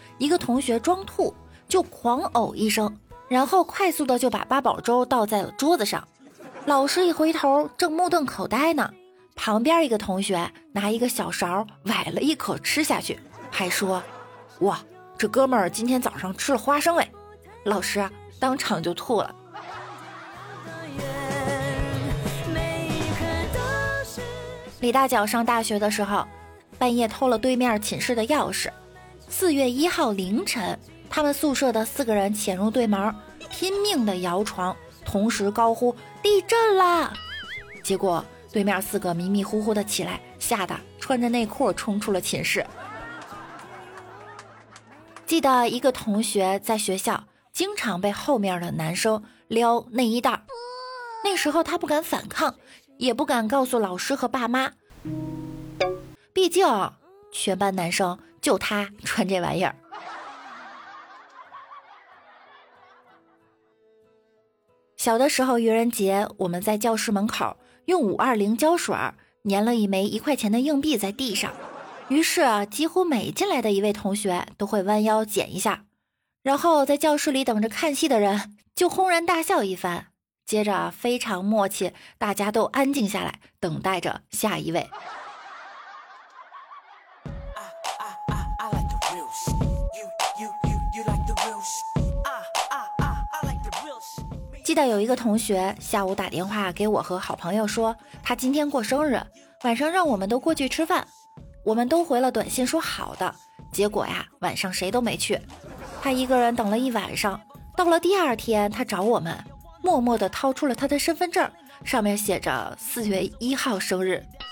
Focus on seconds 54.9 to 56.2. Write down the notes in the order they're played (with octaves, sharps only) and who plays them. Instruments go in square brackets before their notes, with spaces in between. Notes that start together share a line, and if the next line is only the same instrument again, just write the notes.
[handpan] C3 E3 D#4
[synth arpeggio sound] F#4 C#5 D6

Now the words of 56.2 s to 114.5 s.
毕竟全班男生就他穿这玩意儿。小的时候愚人节，我们在教室门口用五二零胶水粘了一枚一块钱的硬币在地上，于是几乎每进来的一位同学都会弯腰捡一下，然后在教室里等着看戏的人就轰然大笑一番。接着非常默契，大家都安静下来，等待着下一位。得有一个同学下午打电话给我和好朋友说，他今天过生日，晚上让我们都过去吃饭。我们都回了短信说好的，结果呀，晚上谁都没去，他一个人等了一晚上。到了第二天，他找我们。默默地掏出了他的身份证，上面写着四月一号生日。